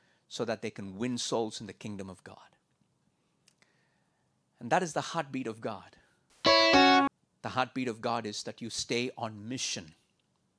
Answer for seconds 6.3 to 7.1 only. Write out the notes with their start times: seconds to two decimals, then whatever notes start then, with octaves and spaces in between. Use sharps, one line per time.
6.46 E4 C#5
6.73 C#4 F#4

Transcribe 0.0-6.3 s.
so that they can win souls in the kingdom of God. And that is the heartbeat of God.